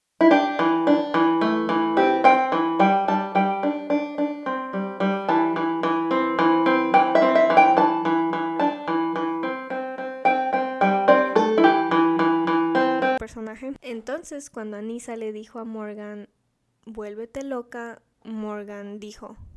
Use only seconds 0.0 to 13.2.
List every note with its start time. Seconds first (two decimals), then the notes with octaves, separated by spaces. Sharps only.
0.21 E4
0.31 D4 G4
0.59 E3
0.87 D4
1.14 E3
1.41 A3
1.69 E3
1.97 C4 G4
2.24 C4 G5
2.52 E3
2.79 G3 G5
3.08 G3 A5
3.35 G3 G5
3.63 D4
3.90 D4
4.18 D4
4.46 C4
4.73 G3
5.00 G3
5.29 E3 A5
5.56 E3
5.83 E3
6.11 C4
6.39 E3
6.66 C4
6.94 E3 G5
7.15 E5
7.22 C4
7.35 E5
7.50 E3
7.57 G5
7.77 E3 A5
8.05 E3
8.33 E3
8.60 D4 A5
8.88 E3
9.16 E3
9.43 C4
9.70 C4
9.98 C4
10.25 C4 G5
10.53 C4 G5
10.81 G3 G5
11.08 C4 D5
11.35 A3 A4
11.58 E4
11.64 E3 G4
11.91 E3
12.19 E3
12.47 E3
12.75 C4
13.02 C4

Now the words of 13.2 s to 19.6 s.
personaje entonces cuando Anissa le dijo a Morgan vuélvete loca Morgan dijo,